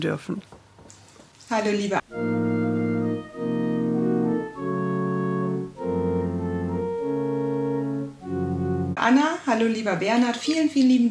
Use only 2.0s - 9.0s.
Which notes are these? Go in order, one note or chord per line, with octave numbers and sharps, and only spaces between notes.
A2 F3 A#3 D#4 F5
F5
F5
D#5
C3 F3 A#3 D#4 D#5
F#4
A4
C#3 F#3 A3 C#5
F#2 F3 A3 C4 A#4
A4
A#4
C#3 A3 C#4
F#2 C#3 F3 F#4
F#4